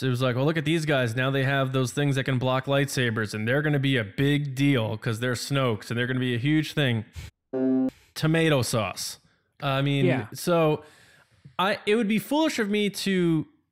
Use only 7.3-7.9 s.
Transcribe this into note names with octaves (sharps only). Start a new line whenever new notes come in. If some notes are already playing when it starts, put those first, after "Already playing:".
C3